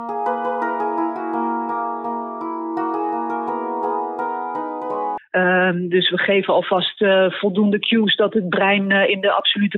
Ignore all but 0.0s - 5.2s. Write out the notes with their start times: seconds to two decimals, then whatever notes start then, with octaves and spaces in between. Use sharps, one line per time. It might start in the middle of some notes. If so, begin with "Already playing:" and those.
Already playing: A#3
0.09 G#4
0.26 A#3 B4
0.45 B4
0.61 E4 A#4
0.80 G#4
0.98 E4
1.16 F#4
1.33 A#3
1.69 A#3
2.04 A#3
2.41 E4
2.77 A#3 F#4
2.94 G#4
3.12 A#3
3.30 A#4
3.47 B3 A#4
3.83 B3 G#4
4.18 B3 A#4
4.55 D#4 B4
4.82 B4
4.90 G#3 C#5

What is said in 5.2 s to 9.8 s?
Ehm, dus we geven alvast eh, voldoende cues dat het brein eh, in de absolute